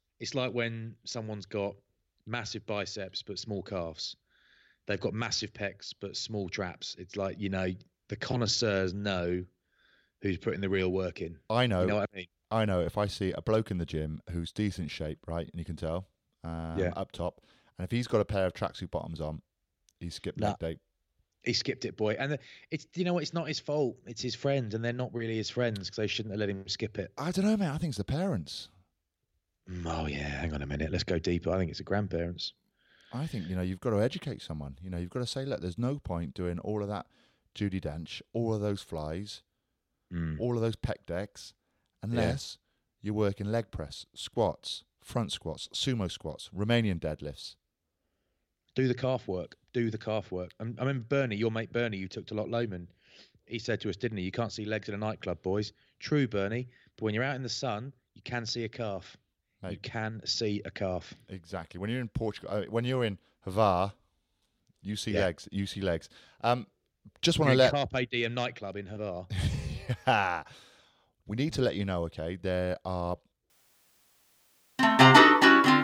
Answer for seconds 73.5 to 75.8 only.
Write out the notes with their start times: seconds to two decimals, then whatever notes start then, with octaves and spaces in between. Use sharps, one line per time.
74.79 A3 C4
74.99 C3 F4 G4 C5 F#5 A#5
75.14 D4 D#4 F#4 G4 A4 B4
75.41 G3 C#4 E4 F#4 B4
75.64 D3 C4 F4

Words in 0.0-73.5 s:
it's like when someone's got massive biceps but small calves. They've got massive pecs but small traps. It's like you know the connoisseurs know who's putting the real work in. I know. You know what I mean? I know if I see a bloke in the gym who's decent shape, right, and you can tell um, Yeah. up top, and if he's got a pair of tracksuit bottoms on, he's skipped Nah. leg day. He skipped it, boy. And it's you know? It's not his fault. It's his friends, and they're not really his friends because they shouldn't have let him skip it. I don't know, mate. I think it's the parents. Mm, Oh yeah, hang on a minute. Let's go deeper. I think it's the grandparents. I think you know you've got to educate someone. You know you've got to say, look, there's no point doing all of that Judi Dench, all of those flies, Mm. all of those pec decks, unless you're working leg press, squats, front squats, sumo squats, Romanian deadlifts. Do the calf work. Do the calf work. I, I remember Bernie, your mate Bernie, you took to Loch Lomond. He said to us, didn't he? You can't see legs in a nightclub, boys. True, Bernie. But when you're out in the sun, you can see a calf. You can see a calf. Exactly. When you're in Portugal, uh, when you're in Hvar, you see Yeah. legs. You see legs. Um, just want to let Carpe Diem nightclub in Hvar. we need to let you know. Okay, there are